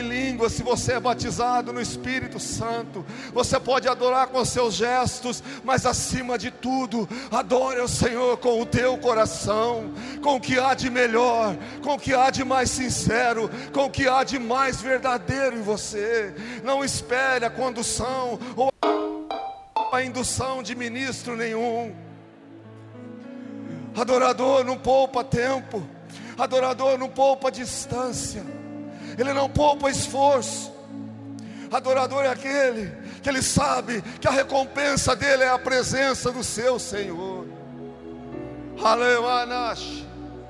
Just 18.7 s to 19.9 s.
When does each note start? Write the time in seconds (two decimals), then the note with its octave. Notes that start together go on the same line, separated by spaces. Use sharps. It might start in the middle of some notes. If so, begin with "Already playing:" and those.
18.83 D#4 F4 G#4
19.31 G5
19.76 A5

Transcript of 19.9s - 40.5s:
a indução de ministro nenhum. Adorador não poupa tempo, adorador não poupa distância ele não poupa esforço. Adorador é aquele que ele sabe que a recompensa dele é a presença do seu Senhor. Aleluia.